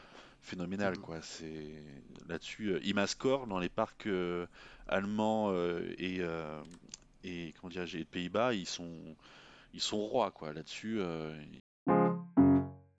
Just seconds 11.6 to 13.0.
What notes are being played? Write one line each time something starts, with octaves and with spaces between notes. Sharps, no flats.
C#3 F3 G#3
F#2 C#3 F#3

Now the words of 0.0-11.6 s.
phénoménale, Mhm. quoi. C'est là-dessus, euh, Imascore dans les parcs euh, allemands euh, et euh, et comment dirais-je, et Pays-Bas, ils sont ils sont rois quoi. Là-dessus, euh,